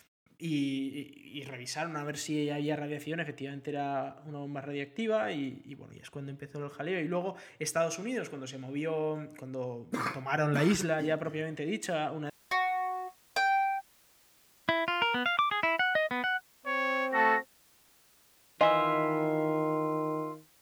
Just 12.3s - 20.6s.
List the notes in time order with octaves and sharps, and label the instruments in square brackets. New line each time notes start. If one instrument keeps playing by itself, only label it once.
[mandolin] F#4
G5
[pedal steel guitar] E4
F4
A#4
B3
F5
D6
G#4
E4
F#5
D#5
B3
F#5
[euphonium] C4 [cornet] C#5
[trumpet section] A3 A4 [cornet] F#4 [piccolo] A#6
[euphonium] D#3 [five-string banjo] E3 D#5 [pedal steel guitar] F4 E5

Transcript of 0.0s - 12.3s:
Y, y- revisaron a ver si había radiación, efectivamente era una bomba radiactiva y, y bueno, y es cuando empezó el jaleo. Y luego Estados Unidos, cuando se movió, cuando tomaron la isla ya propiamente dicha, una